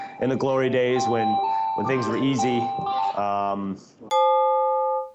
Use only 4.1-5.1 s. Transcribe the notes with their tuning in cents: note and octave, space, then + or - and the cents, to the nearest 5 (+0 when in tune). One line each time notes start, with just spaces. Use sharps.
C5 +0 A5 -40 D#6 -45